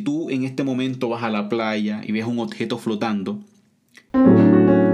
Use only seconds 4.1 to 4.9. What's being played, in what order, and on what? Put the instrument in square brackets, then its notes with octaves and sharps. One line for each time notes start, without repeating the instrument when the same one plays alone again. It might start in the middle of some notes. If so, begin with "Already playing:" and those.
[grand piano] C4
[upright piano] A2 F#3 A3 [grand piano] C#4
[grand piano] D4
F#4
C#4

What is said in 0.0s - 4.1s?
tú en este momento vas a la playa y ves un objeto flotando,